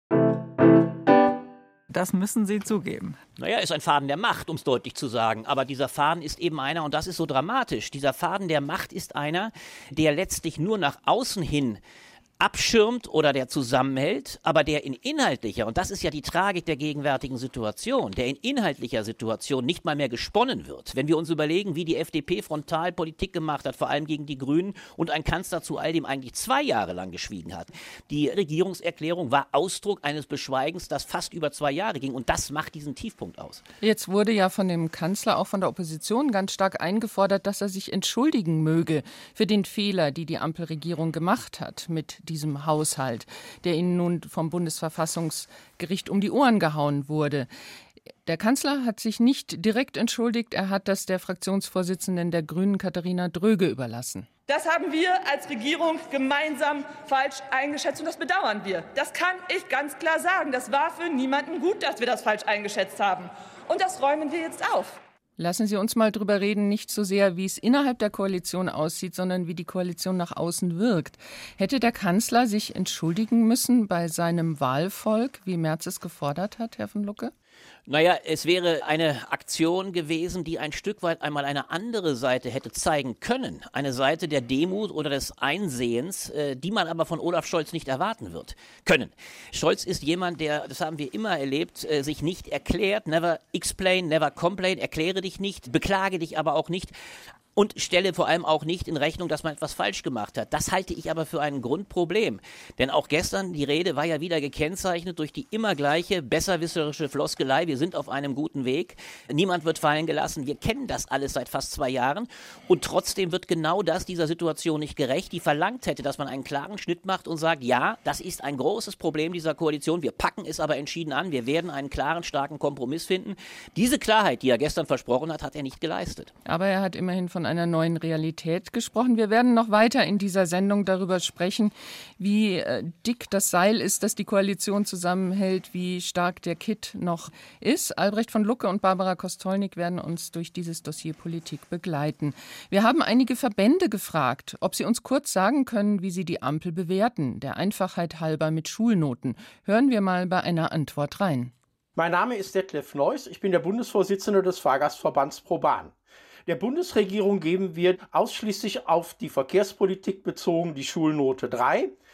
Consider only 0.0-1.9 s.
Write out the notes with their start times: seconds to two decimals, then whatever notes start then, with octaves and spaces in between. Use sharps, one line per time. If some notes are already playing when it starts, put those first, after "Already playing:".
0.11 C3 E3 A3 E4
0.58 C3 E3 A3 E4
1.07 B3 D4 G4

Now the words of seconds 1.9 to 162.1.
Das müssen Sie zugeben. Naja, ist ein Faden der Macht, um es deutlich zu sagen. Aber dieser Faden ist eben einer, und das ist so dramatisch, dieser Faden der Macht ist einer, der letztlich nur nach außen hin abschirmt oder der zusammenhält, aber der in inhaltlicher, und das ist ja die Tragik der gegenwärtigen Situation, der in inhaltlicher Situation nicht mal mehr gesponnen wird. Wenn wir uns überlegen, wie die FDP frontal Politik gemacht hat, vor allem gegen die Grünen und ein Kanzler zu all dem eigentlich zwei Jahre lang geschwiegen hat. Die Regierungserklärung war Ausdruck eines Beschweigens, das fast über zwei Jahre ging und das macht diesen Tiefpunkt aus. Jetzt wurde ja von dem Kanzler, auch von der Opposition ganz stark eingefordert, dass er sich entschuldigen möge für den Fehler, die die Ampelregierung gemacht hat mit diesem Haushalt, der Ihnen nun vom Bundesverfassungsgericht um die Ohren gehauen wurde. Der Kanzler hat sich nicht direkt entschuldigt, er hat das der Fraktionsvorsitzenden der Grünen Katharina Dröge überlassen. Das haben wir als Regierung gemeinsam falsch eingeschätzt und das bedauern wir. Das kann ich ganz klar sagen. Das war für niemanden gut, dass wir das falsch eingeschätzt haben. Und das räumen wir jetzt auf. Lassen Sie uns mal drüber reden, nicht so sehr, wie es innerhalb der Koalition aussieht, sondern wie die Koalition nach außen wirkt. Hätte der Kanzler sich entschuldigen müssen bei seinem Wahlvolk, wie Merz es gefordert hat, Herr von Lucke? Naja, es wäre eine Aktion gewesen, die ein Stück weit einmal eine andere Seite hätte zeigen können. Eine Seite der Demut oder des Einsehens, äh, die man aber von Olaf Scholz nicht erwarten wird können. Scholz ist jemand, der, das haben wir immer erlebt, äh, sich nicht erklärt, never explain, never complain, erkläre dich nicht, beklage dich aber auch nicht und stelle vor allem auch nicht in Rechnung, dass man etwas falsch gemacht hat. Das halte ich aber für ein Grundproblem. Denn auch gestern, die Rede war ja wieder gekennzeichnet durch die immer gleiche besserwisserische Floskelei. Wir sind auf einem guten Weg. Niemand wird fallen gelassen. Wir kennen das alles seit fast zwei Jahren. Und trotzdem wird genau das dieser Situation nicht gerecht, die verlangt hätte, dass man einen klaren Schnitt macht und sagt, ja, das ist ein großes Problem dieser Koalition. Wir packen es aber entschieden an. Wir werden einen klaren, starken Kompromiss finden. Diese Klarheit, die er gestern versprochen hat, hat er nicht geleistet. Aber er hat immerhin von einer neuen Realität gesprochen. Wir werden noch weiter in dieser Sendung darüber sprechen, wie äh, dick das Seil ist, das die Koalition zusammenhält, wie stark der Kit noch ist. Albrecht von Lucke und Barbara Kostolnik werden uns durch dieses Dossier Politik begleiten. Wir haben einige Verbände gefragt, ob sie uns kurz sagen können, wie sie die Ampel bewerten, der Einfachheit halber mit Schulnoten. Hören wir mal bei einer Antwort rein. Mein Name ist Detlef Neuss, ich bin der Bundesvorsitzende des Fahrgastverbands ProBahn. Der Bundesregierung geben wir ausschließlich auf die Verkehrspolitik bezogen die Schulnote 3.